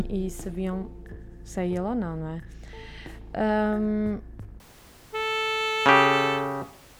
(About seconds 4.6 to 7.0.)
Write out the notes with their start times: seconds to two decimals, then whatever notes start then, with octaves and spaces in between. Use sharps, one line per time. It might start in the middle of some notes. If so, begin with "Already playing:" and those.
5.14 A4
5.86 C#3 G4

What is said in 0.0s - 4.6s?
e sabiam se é ele ou não, não é? Um,